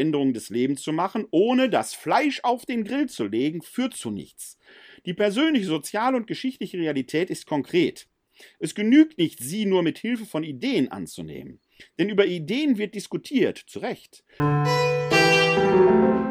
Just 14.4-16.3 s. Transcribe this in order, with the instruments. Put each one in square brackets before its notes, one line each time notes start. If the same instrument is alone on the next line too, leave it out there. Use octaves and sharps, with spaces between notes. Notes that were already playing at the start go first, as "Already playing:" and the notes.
Already playing: [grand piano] D3
[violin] B4
[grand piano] E3 [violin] G4
[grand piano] G3
F#3
A3
C4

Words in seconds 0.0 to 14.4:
Änderung des Lebens zu machen, ohne das Fleisch auf den Grill zu legen, führt zu nichts. Die persönliche, soziale und geschichtliche Realität ist konkret. Es genügt nicht, sie nur mit Hilfe von Ideen anzunehmen. Denn über Ideen wird diskutiert, zu Recht.